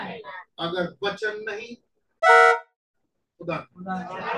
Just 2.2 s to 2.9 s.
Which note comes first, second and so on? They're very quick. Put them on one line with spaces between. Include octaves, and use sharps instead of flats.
E5 F#5 A#4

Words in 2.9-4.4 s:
खुदा।